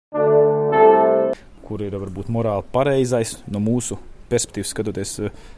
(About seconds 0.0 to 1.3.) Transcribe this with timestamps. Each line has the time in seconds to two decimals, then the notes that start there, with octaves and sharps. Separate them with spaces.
0.13 D2 D3 A3 D4
0.70 C2 C3 A3 A4